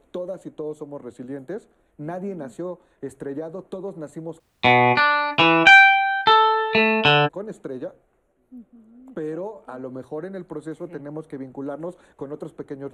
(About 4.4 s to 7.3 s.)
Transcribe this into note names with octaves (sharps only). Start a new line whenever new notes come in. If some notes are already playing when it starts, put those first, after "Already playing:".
B2
D4
E3
G5
A4
A3
D3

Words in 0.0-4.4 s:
todas y todos somos resilientes. Nadie nació estrellado, todos nacimos